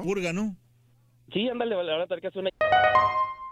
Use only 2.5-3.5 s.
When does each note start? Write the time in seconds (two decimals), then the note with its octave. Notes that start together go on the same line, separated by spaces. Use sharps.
2.61 D#5
2.72 F#5
2.84 D#5
2.95 C6